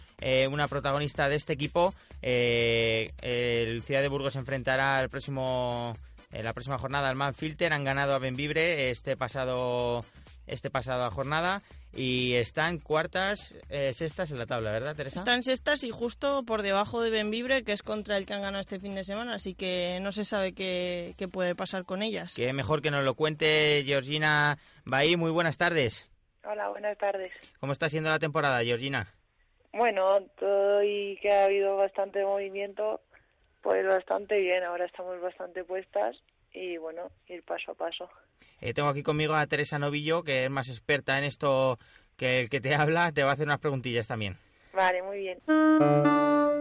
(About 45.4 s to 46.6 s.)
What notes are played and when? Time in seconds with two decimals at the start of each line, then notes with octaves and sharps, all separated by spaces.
45.49 D#4
45.80 D3
46.05 D4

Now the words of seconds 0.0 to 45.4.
eh, una protagonista de este equipo. el Ciudad de Burgos se enfrentará el próximo en la próxima jornada al Manfilter han ganado a Benvibre este pasado este pasado jornada y están cuartas, eh, sextas en la tabla, ¿verdad, Teresa? Están sextas y justo por debajo de Benvibre, que es contra el que han ganado este fin de semana, así que no se sabe qué, qué puede pasar con ellas. Que mejor que nos lo cuente Georgina Bahí. Muy buenas tardes. Hola, buenas tardes. ¿Cómo está siendo la temporada, Georgina? Bueno, todo y que ha habido bastante movimiento, pues bastante bien, ahora estamos bastante puestas y bueno, ir paso a paso. Eh, tengo aquí conmigo a Teresa Novillo, que es más experta en esto que el que te habla, te va a hacer unas preguntillas también. Vale, muy bien.